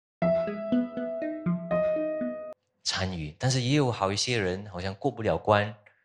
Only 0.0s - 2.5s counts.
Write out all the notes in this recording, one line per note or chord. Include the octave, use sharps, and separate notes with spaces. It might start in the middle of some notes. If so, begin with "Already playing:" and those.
F3 E5
G#3
B3
B3
D#4
F3
F3 D#5
D#4
B3